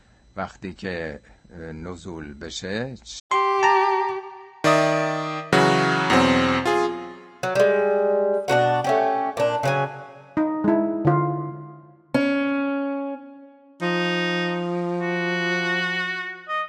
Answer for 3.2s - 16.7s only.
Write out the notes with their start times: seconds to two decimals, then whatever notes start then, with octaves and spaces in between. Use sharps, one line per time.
3.31 G4 C6
3.63 A5 A#5
4.64 D#3 D5 E5 D#6
5.52 C#3 E3 F#3 F#4
6.10 E2 B2 F#3 C4
6.65 F4 G#4
7.43 F#3
7.55 G3 G#3
8.48 B2 D4 F#4 F#5
8.84 A3 C#4 G4
9.37 A#2 D4
9.63 C#3 F#3 G#5
10.37 D#4
10.64 G#3 E4
11.05 D3 F4
12.14 C#4
13.82 F3 D#4
15.01 F#4
16.48 D#5